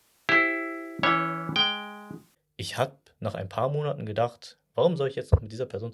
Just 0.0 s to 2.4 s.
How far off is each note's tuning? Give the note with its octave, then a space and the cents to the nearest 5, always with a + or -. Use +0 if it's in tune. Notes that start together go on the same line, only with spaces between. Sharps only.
E4 +5 G4 +0 C5 +0
E3 +0 C#4 +20 C#5 -15
G#3 +0 G5 +0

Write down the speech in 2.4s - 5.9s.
ich habe nach ein paar Monaten gedacht, warum soll ich jetzt noch mit dieser Person